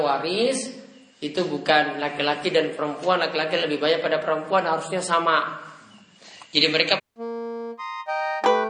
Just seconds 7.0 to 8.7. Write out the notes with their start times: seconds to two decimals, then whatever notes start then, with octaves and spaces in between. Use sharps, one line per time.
7.18 A#3
7.79 A#5 C6 D#6
8.08 D#5 G5 A#5
8.44 A3 G4 B4 G5